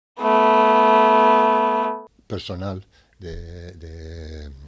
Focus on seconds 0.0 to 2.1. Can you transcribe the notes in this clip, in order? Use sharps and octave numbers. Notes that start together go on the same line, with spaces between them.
A3 B3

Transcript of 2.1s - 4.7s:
personal de,